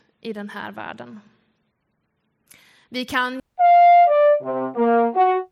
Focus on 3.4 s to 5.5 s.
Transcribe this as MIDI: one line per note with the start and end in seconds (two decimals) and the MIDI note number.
3.60 4.03 77
4.07 4.34 74
4.42 4.67 48
4.76 5.05 58
5.15 5.36 66